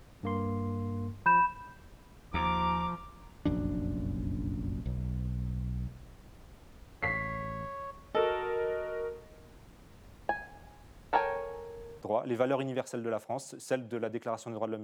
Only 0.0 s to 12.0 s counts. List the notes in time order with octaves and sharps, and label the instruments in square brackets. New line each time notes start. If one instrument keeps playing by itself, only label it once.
[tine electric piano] G2 A#3 C6
[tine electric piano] F3 [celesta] B5 G6 E7
[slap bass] D#2 [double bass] F3 [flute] A#5 [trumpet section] D6
[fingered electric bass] F1 A#1 F#2 D4
B1
[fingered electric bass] A1 [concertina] C#5 [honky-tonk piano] B6 C7
[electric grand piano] F#4 A#4 D#5 [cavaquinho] A4
[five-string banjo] G#5
A4 A#4 C#5 G5 G#5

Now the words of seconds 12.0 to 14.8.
droit, les valeurs universelles de la France, celles de la Déclaration des droits de l'homme